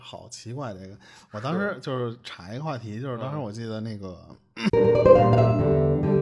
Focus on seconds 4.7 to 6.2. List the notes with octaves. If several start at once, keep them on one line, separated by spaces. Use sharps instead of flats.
A#2 G3 D4 A#4
A#4
D5
C5
A#2 G3 D4 F5
F5
E5
E2 D3 G3
D3 G3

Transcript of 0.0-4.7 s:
好奇怪这个，我当时就是查一个话题，就是当时我记得那个